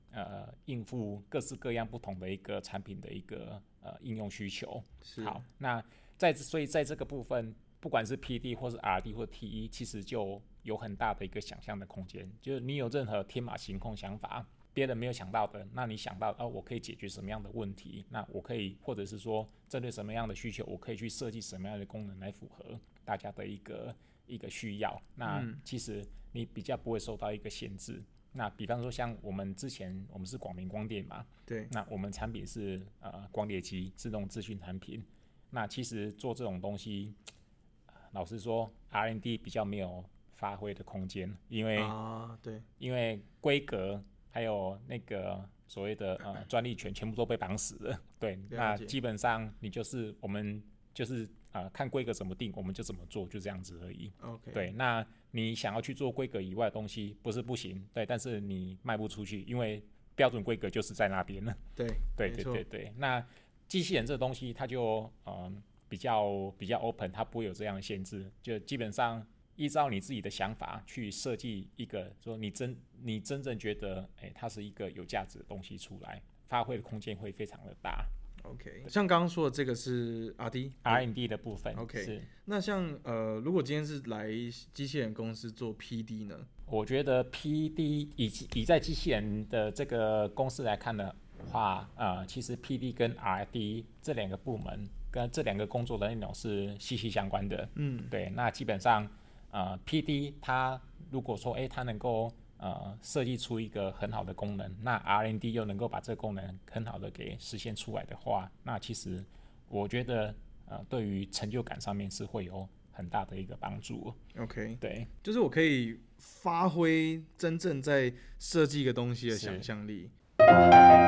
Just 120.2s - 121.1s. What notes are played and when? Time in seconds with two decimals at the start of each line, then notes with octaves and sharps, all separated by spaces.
120.39 D#5
120.48 F2 F3 C4 F5
120.72 G5
120.90 D#5